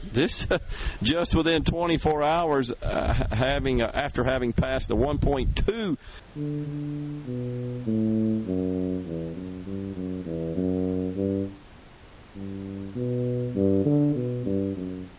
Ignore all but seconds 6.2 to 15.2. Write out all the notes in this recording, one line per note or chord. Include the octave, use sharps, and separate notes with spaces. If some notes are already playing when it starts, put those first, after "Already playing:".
D3
D3
B2
A2
F#2
E2
F#2
G2
F#2
E2
F#2
G2
G2
B2
G2
D3
B2
G2
F#2